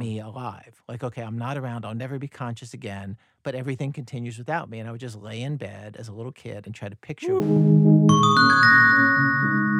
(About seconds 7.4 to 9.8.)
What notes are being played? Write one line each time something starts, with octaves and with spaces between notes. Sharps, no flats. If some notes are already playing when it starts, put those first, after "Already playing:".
Already playing: D#3 G#3 D#4 G#4
D#3
G#3 D#4 G#4
A#2 C#6
D#6
A#3 C#4 F#6
G#6
A#2 A#6
A#3 C#4
C#3
G#3 D#4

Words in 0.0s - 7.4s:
me alive. Like, okay, I'm not around. I'll never be conscious again, but everything continues without me. And I would just lay in bed as a little kid and try to picture